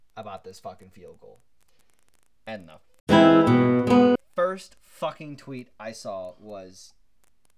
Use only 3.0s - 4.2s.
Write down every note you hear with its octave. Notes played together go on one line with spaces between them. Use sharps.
E3 G#3 C4 E4
B2
G#3 B3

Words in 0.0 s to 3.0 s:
about this fucking field goal. And the